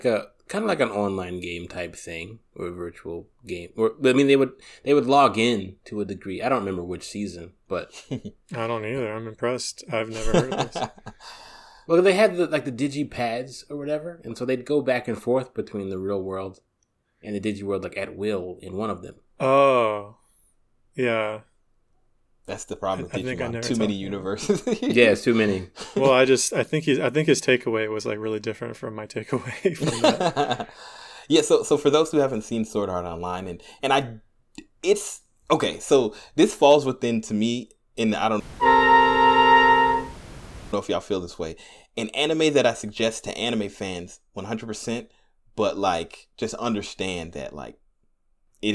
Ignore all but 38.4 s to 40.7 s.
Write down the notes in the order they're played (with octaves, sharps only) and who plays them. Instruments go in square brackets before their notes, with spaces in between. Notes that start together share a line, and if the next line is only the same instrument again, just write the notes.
[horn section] C3 A4 A#4 A#5